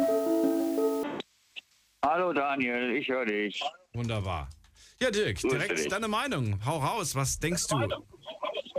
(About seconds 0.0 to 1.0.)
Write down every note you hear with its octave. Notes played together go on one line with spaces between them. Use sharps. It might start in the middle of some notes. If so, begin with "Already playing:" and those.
Already playing: C#4 E5
A4
E4
C#4
C#4
A4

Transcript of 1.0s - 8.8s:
Hallo Daniel, ich höre dich. Wunderbar. Ja, Dirk, direkt deine Meinung. Hau raus, was denkst du?